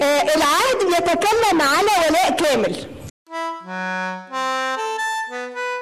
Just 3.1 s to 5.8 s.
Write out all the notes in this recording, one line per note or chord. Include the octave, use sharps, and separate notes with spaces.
E4
F#3
C4
A4
A5
B3
B4